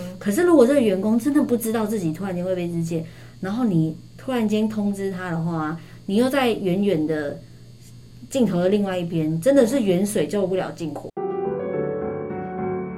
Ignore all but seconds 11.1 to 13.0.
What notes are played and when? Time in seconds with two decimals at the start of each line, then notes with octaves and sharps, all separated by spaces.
11.17 F#3 G4
11.30 G4
11.45 D2 B4
11.59 C#5
11.73 D3 A4
12.01 D2
12.30 F#3 F#4
12.58 D2